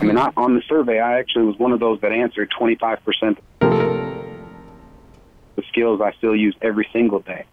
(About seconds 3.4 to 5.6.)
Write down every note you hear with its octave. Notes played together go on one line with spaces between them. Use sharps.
C3 F3 A3 A#4
A4
A#4